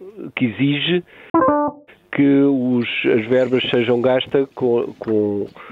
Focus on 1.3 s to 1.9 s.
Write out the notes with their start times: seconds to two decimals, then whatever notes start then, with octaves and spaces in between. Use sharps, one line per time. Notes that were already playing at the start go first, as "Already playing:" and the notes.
1.34 E4
1.41 C5
1.48 D4